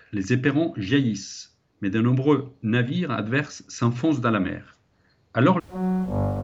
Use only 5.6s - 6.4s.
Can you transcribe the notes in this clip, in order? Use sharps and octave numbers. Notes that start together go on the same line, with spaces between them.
F#3
G1